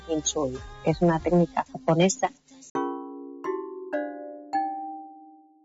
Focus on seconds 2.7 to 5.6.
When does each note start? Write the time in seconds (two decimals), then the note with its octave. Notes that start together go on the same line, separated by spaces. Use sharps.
2.75 C#4 F4 G#4 A#4 C#6
3.44 E4 F#4 G4 C6
3.93 D4 C5 D5 F5
4.53 D#4 G5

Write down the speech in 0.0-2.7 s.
Kinsui, que es una técnica japonesa